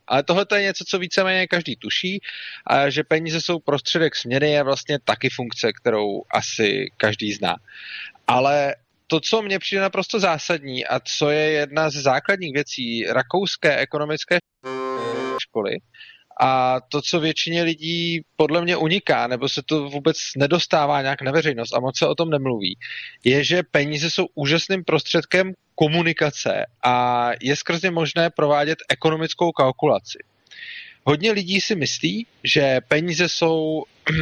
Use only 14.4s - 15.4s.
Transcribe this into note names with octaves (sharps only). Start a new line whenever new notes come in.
C3
A#2
C3